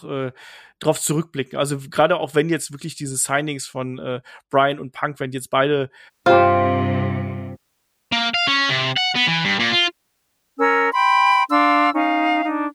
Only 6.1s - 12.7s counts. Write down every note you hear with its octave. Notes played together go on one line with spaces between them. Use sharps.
G2 C3 F4 G4 C5
A#3
F5
C#4
C3
F#5
B3
E3
G2
A#2
F4
C#4 A#4 E6
G5 B5 C6
D4 F5 C6 E6
C#4 D#4 F5
D4 D#4